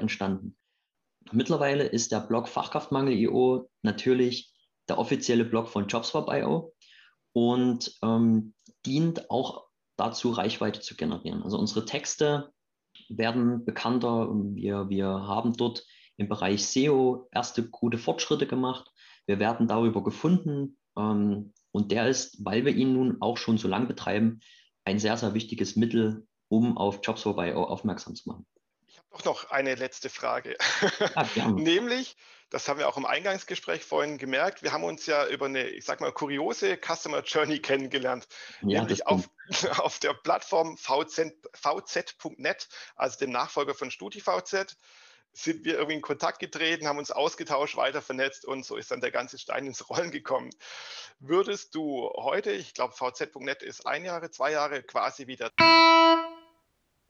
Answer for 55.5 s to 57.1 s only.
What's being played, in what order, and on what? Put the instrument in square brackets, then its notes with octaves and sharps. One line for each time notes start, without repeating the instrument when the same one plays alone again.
[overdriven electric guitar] E4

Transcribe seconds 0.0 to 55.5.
entstanden. Mittlerweile ist der Blog Fachkraftmangel.io natürlich der offizielle Blog von Jobswap.io und ähm, dient auch dazu, Reichweite zu generieren. Also unsere Texte werden bekannter. Wir, wir haben dort im Bereich SEO erste gute Fortschritte gemacht. Wir werden darüber gefunden. Ähm, Und der ist, weil wir ihn nun auch schon so lange betreiben, ein sehr, sehr wichtiges Mittel, um auf Jobs vorbei aufmerksam zu machen. Ich habe doch noch eine letzte Frage. Ja, Nämlich, das haben wir auch im Eingangsgespräch vorhin gemerkt, wir haben uns ja über eine, ich sag mal, kuriose Customer Journey kennengelernt. Ja, nämlich auf, auf der Plattform vz.net, vz also dem Nachfolger von StudiVZ sind wir irgendwie in Kontakt getreten, haben uns ausgetauscht, weiter vernetzt und so ist dann der ganze Stein ins Rollen gekommen. Würdest du heute, ich glaube, vz.net ist ein Jahre, zwei Jahre quasi wieder